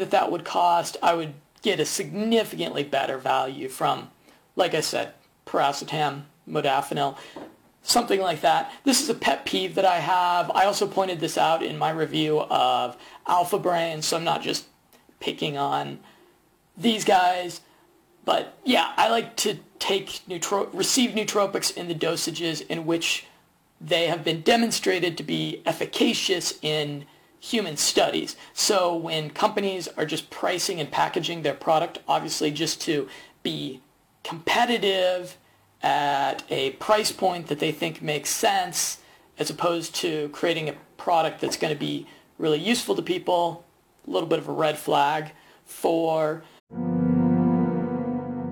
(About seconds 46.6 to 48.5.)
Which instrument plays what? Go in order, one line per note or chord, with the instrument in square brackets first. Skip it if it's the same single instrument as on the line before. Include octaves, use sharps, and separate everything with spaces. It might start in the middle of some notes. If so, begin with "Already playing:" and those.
[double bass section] G1 F3 A#3 B3